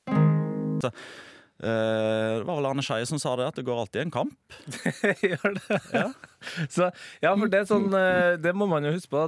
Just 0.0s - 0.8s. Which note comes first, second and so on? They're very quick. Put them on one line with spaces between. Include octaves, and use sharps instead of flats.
C4 G#3 D#3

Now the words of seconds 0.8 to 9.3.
Så eh, det var vel Arne Skeie som sa det, at det går alltid en kamp. Gjør det? Ja. Så, ja, for det er sånn eh, Det må man jo huske på.